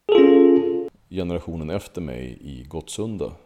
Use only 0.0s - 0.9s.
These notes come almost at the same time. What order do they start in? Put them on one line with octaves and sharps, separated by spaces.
G#4 A4 F4 C#4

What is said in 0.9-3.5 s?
generationen efter mig i Gottsunda.